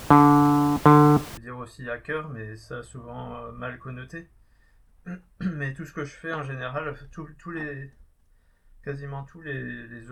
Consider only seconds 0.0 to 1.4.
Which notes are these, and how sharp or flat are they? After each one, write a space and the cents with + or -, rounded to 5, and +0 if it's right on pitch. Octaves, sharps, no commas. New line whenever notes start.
D3 -20
D3 +15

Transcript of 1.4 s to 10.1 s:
dire aussi hacker, mais ça souvent euh, mal connoté. Mais tout ce que je fais en général, quasiment tous les,